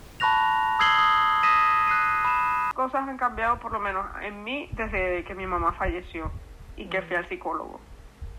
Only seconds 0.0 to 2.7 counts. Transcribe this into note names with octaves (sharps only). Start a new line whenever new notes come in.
A5 B5 C#6 F#6 A#6 F7
D#6 E6 G#6 C7 F#7 G7
D#6
D#6 E6 A#6 B6 D#7 E7
F#6 C7 D#7
B5 E7